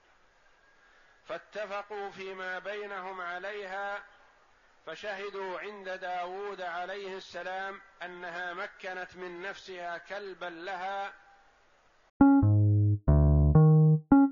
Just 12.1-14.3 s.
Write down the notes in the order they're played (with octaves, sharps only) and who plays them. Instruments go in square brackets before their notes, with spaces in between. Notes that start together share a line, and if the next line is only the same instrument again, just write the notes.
[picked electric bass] C#4
G#2
D2
D#3
C#4